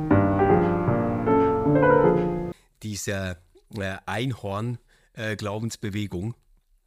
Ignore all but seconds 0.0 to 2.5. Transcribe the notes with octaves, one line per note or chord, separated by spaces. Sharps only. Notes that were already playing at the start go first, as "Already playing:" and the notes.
Already playing: D#3
G2
G4
F3 G#4
A#2
F#2 A4
D3
C5
B4
A#4
A4
F3 G#4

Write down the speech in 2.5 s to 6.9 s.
dieser äh, Einhorn-Glaubensbewegung.